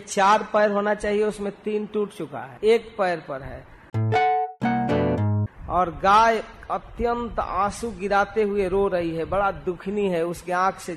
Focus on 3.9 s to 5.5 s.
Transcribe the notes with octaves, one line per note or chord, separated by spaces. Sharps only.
A2
A4 F5 F#5
C2 A#3 F#5
F2 B2 A3 B3 D4
G#2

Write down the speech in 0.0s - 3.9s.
चार पैर होना चाहिए, उसमें तीन टूट चुका है। एक पैर पर है।